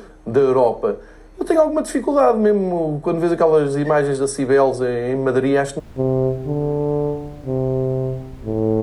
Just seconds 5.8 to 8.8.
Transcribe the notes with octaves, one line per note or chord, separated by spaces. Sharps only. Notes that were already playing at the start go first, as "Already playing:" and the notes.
C3
D3
C3
A2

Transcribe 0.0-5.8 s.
da Europa. Eu tenho alguma dificuldade mesmo quando vês aquelas imagens da Cibeles em Madrid, acho que